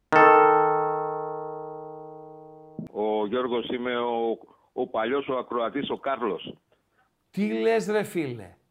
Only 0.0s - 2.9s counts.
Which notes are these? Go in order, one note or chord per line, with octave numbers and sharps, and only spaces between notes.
D#3 A4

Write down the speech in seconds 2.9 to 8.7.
Ο Γιώργος είμαι ο, ο παλιός ο ακροατής ο Κάρλος. Τι λες ρε φίλε;